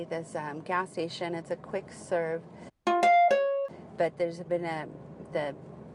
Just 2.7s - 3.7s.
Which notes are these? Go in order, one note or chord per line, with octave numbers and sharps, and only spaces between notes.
F4
F5
C#5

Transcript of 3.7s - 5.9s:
but there's been a the